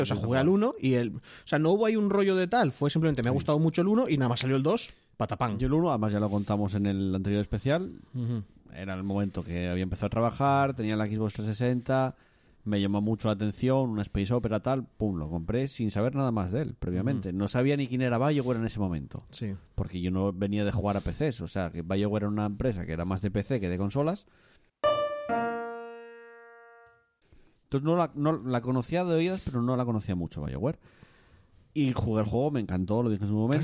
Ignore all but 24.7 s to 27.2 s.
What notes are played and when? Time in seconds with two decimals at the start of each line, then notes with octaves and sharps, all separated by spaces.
24.84 D5
25.29 A#3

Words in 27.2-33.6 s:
Entonces no la, no, la conocía de oídas, pero no la conocía mucho BioWare. Y jugué el juego, me encantó, lo dije en su momento.